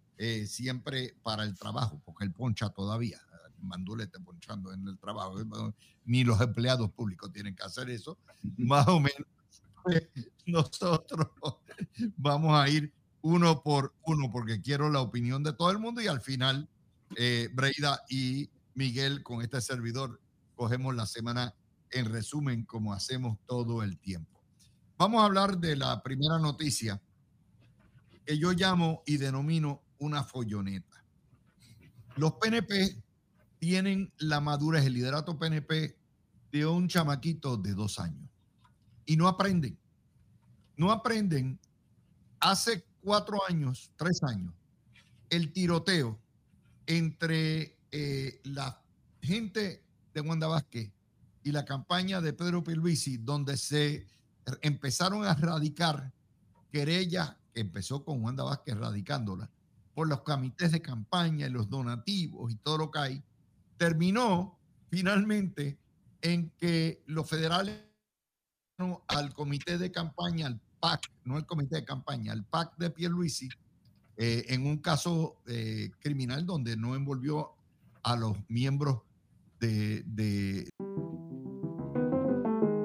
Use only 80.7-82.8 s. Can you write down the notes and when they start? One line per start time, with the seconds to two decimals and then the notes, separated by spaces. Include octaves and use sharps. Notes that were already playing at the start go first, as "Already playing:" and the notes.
80.80 G3
80.97 E3
81.13 E3
81.30 C3
81.45 G3
81.63 E3
81.78 C#2
81.95 D#3 B3
82.12 G1 C4
82.25 C4
82.28 G3 B3
82.45 G3 A3
82.62 D#3 G#3